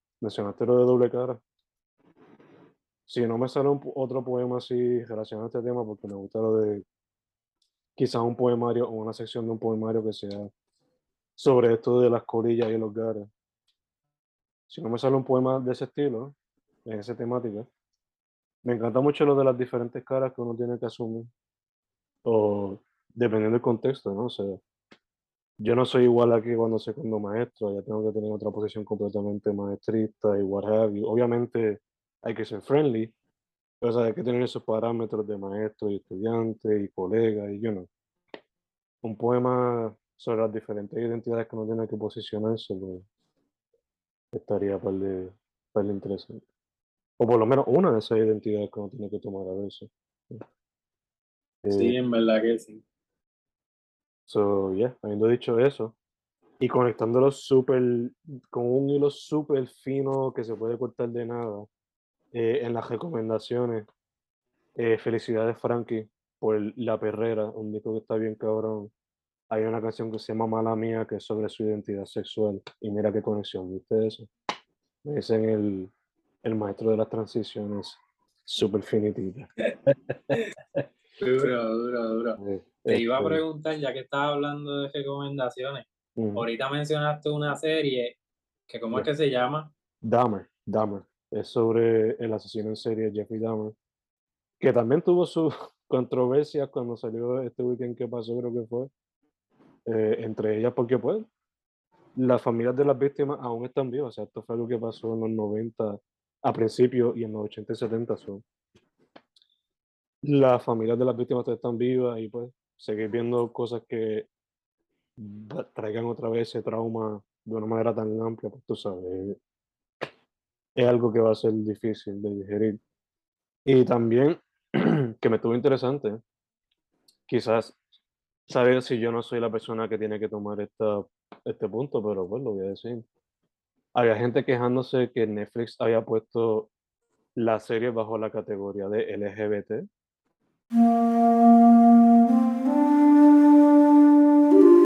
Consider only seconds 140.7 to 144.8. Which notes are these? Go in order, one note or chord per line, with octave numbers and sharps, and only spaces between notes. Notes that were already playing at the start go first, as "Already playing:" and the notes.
A#3
C4
D4
G4
F4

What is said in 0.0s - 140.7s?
mencionaste lo de doble cara si no me sale otro poema así relacionado a este tema, porque me gusta lo de quizás un poemario o una sección de un poemario que sea sobre esto de las colillas y los gares. Si no me sale un poema de ese estilo, en esa temática, me encanta mucho lo de las diferentes caras que uno tiene que asumir, o dependiendo del contexto, ¿no? O sea, yo no soy igual aquí cuando soy cuando maestro, ya tengo que tener otra posición completamente maestrista y what have you. Obviamente, hay que ser friendly, pero hay que tener esos parámetros de maestro y estudiante y colega y yo no. Un poema sobre las diferentes identidades que uno tiene que posicionarse, pues, estaría para el, para el interesante. O por lo menos una de esas identidades que uno tiene que tomar a veces. sí, en verdad que sí. So, yeah, habiendo dicho eso, y conectándolo súper, con un hilo súper fino que se puede cortar de nada, eh, en las recomendaciones. Eh, felicidades, Frankie, por La Perrera, un disco que está bien cabrón. Hay una canción que se llama Mala Mía, que es sobre su identidad sexual. Y mira qué conexión, ¿viste eso? Me dicen el, el maestro de las transiciones, súper finitita. duro, duro, duro. Te iba a este preguntar, ya que estabas hablando de recomendaciones, ahorita mencionaste una serie que, ¿cómo es que se llama? Dahmer, Dahmer es sobre el asesino en serie Jeffrey Dahmer, que también tuvo sus controversias cuando salió este weekend que pasó, creo que fue, eh, entre ellas porque pues las familias de las víctimas aún están vivas, o sea, esto fue algo que pasó en los 90 a principios y en los 80 y 70 son. Las familias de las víctimas están vivas y pues seguir viendo cosas que traigan otra vez ese trauma de una manera tan amplia, pues tú sabes, es algo que va a ser difícil de digerir. Y también, que me estuvo interesante, quizás saber si yo no soy la persona que tiene que tomar esta, este punto, pero pues lo voy a decir. Había gente quejándose que Netflix había puesto la serie bajo la categoría de LGBT.